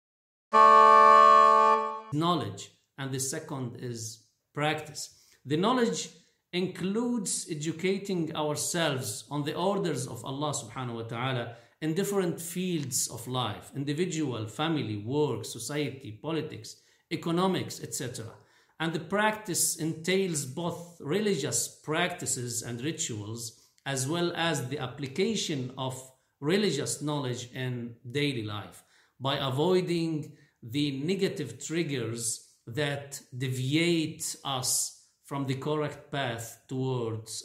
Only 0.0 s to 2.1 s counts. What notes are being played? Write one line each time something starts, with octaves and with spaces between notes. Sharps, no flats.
A3 D5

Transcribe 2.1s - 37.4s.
knowledge and the second is practice. The knowledge includes educating ourselves on the orders of Allah subhanahu wa ta'ala in different fields of life individual, family, work, society, politics, economics, etc. And the practice entails both religious practices and rituals as well as the application of religious knowledge in daily life by avoiding the negative triggers that deviate us from the correct path towards